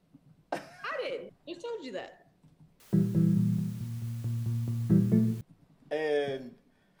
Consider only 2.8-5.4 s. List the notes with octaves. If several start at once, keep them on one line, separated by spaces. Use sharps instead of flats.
A#2 E3 G3
A#2 E3 G3
A#2
A#2
A#2
A#2
A#2
A#2
A#2
A#2 E3 G3
A#2 F3 A3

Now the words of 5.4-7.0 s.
And